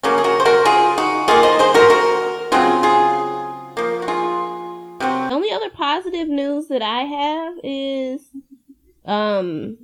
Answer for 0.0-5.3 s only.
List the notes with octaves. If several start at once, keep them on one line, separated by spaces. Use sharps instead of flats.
C#3 F#3 A#3 C#4
G#4
F#4 A#4
C5
F#4 A#4
F4 G#4
D#4 F#4
D#3 A#3 F4 G#4
C5 D#5
G#4 C5
F#4 A#4
F#4 A#4
C#3 F#3 C4 F4 G#4
F4 G#4
F3 A#3
F#4
F4 G#4
C3 F#3 C4